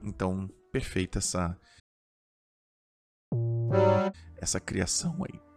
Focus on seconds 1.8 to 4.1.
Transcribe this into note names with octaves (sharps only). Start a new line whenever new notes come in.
A#2
G#2 F#3 G3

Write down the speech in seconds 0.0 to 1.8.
Então, perfeita essa,